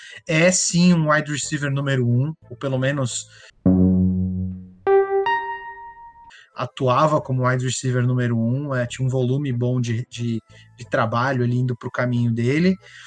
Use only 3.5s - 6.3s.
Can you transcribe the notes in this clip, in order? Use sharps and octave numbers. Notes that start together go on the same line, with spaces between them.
F#2
G4
A#5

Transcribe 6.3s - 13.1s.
atuava como wide receiver número um, é, tinha um volume bom de, de, de trabalho ali indo para o caminho dele.